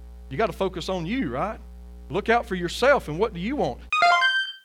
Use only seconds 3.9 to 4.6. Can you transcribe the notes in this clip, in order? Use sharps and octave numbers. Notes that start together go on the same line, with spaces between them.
D#6
F5
C6
G6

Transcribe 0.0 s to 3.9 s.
you got to focus on you, right? Look out for yourself and what do you want?